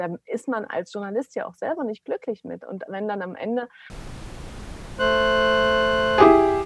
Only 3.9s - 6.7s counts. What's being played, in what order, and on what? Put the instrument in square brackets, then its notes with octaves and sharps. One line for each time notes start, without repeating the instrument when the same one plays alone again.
[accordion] A3 C5 F#6
[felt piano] E4 G4 G#4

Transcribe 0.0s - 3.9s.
Da ist man als Journalist ja auch selber nicht glücklich mit. Und wenn dann am Ende